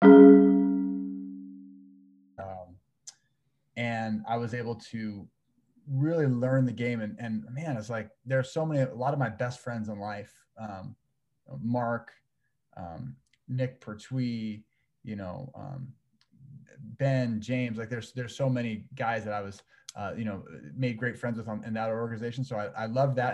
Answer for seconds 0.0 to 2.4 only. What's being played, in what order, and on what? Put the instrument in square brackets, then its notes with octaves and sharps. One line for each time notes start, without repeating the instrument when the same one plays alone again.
[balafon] G3 C#4 G#4